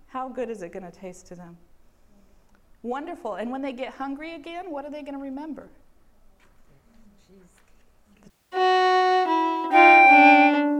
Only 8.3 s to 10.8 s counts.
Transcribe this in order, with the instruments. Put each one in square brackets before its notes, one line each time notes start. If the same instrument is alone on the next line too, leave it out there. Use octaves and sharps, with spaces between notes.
[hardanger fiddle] F#4
E4
[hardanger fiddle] D#4 F4 [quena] G5
[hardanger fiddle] C#4 D4